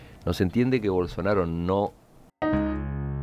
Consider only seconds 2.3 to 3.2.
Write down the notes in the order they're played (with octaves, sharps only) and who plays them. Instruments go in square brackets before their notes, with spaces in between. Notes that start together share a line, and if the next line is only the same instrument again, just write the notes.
[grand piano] D#4
[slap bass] C#2 C#3 G#3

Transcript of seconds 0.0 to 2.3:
nos entiende que Bolsonaro no